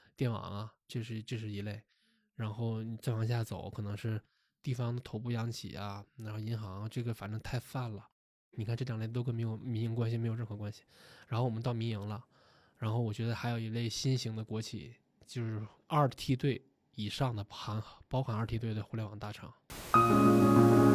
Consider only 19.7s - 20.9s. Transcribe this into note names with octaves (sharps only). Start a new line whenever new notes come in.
A#2 D#6
G#3 C#4
A#2
G#3 C#4
A#2
G#3 C#4